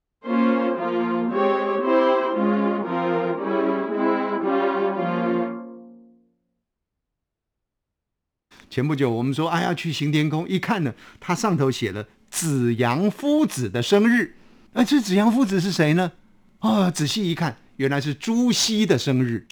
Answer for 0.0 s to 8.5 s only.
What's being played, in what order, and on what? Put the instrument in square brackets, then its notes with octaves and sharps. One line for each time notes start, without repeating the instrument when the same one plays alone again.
[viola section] A#3 C#4 F4 C5
F3 A#3 F4
G#3 C4 G4 C#5
C4 E4 G4 C5
G#3 C#4 F4
F3 C4 F4 A#4
G3 C#4 E4 G#4
G#3 C4 E4
G3 C#4 F4
F3 A#3 C#4 F4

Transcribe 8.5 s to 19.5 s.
前不久我们说，哎呀，去行天宫一看呢，它上头写了子阳夫子的生日，啊，这子阳夫子是谁呢？啊，仔细一看，原来是朱熹的生日。